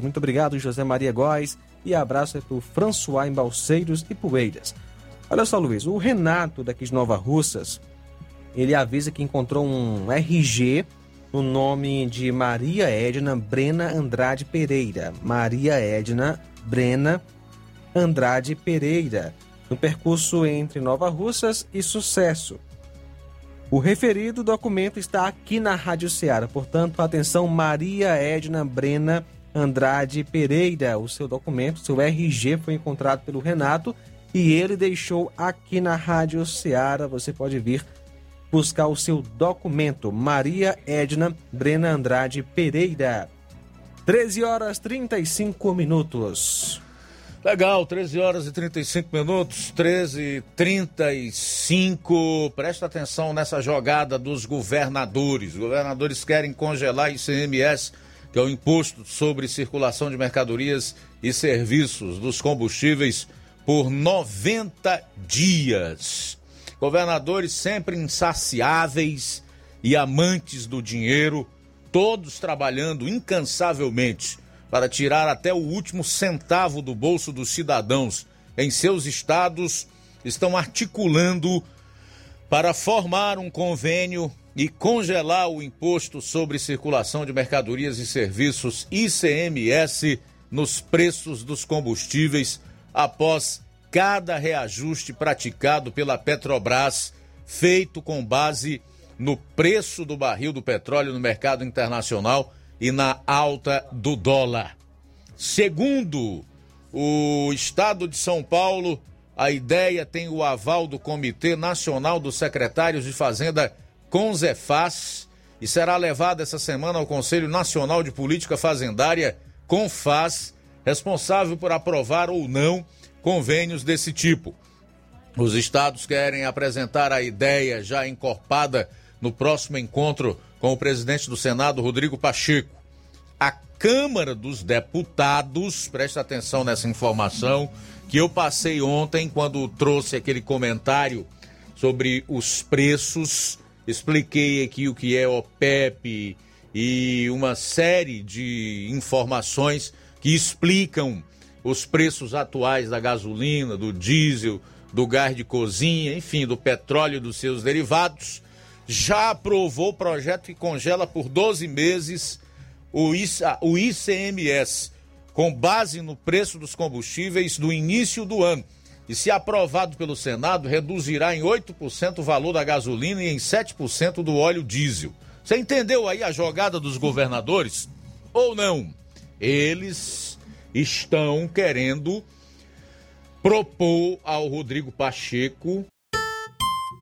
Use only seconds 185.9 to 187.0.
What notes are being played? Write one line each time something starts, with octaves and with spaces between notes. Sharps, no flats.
A4
C6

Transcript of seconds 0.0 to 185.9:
Muito obrigado, José Maria Góis. E abraço para o François em Balseiros e Poeiras. Olha só, Luiz, o Renato daqui de Nova Russas, ele avisa que encontrou um RG no nome de Maria Edna Brena Andrade Pereira. Maria Edna Brena Andrade Pereira, no percurso entre Nova Russas e Sucesso. O referido documento está aqui na Rádio Ceará, portanto, atenção, Maria Edna Brena Andrade Pereira. O seu documento, seu RG, foi encontrado pelo Renato e ele deixou aqui na Rádio Ceará. Você pode vir buscar o seu documento. Maria Edna Brena Andrade Pereira. 13 horas 35 minutos. Legal, 13 horas e 35 minutos, 13 e 35. Presta atenção nessa jogada dos governadores. Os governadores querem congelar ICMS, que é o Imposto sobre Circulação de Mercadorias e Serviços dos Combustíveis, por 90 dias. Governadores sempre insaciáveis e amantes do dinheiro, todos trabalhando incansavelmente para tirar até o último centavo do bolso dos cidadãos. Em seus estados, estão articulando para formar um convênio e congelar o imposto sobre circulação de mercadorias e serviços ICMS nos preços dos combustíveis após cada reajuste praticado pela Petrobras, feito com base no preço do barril do petróleo no mercado internacional e na alta do dólar. Segundo o Estado de São Paulo, a ideia tem o aval do Comitê Nacional dos Secretários de Fazenda, CONZEFAS, e será levada essa semana ao Conselho Nacional de Política Fazendária, CONFAS, responsável por aprovar ou não convênios desse tipo. Os estados querem apresentar a ideia já encorpada no próximo encontro com o presidente do Senado, Rodrigo Pacheco. A Câmara dos Deputados, preste atenção nessa informação que eu passei ontem quando trouxe aquele comentário sobre os preços, expliquei aqui o que é OPEP e uma série de informações que explicam os preços atuais da gasolina, do diesel, do gás de cozinha, enfim, do petróleo e dos seus derivados já aprovou o projeto que congela por 12 meses o, ICMS, com base no preço dos combustíveis do início do ano. E se aprovado pelo Senado, reduzirá em 8% o valor da gasolina e em 7% do óleo diesel. Você entendeu aí a jogada dos governadores? Ou não? Eles estão querendo propor ao Rodrigo Pacheco,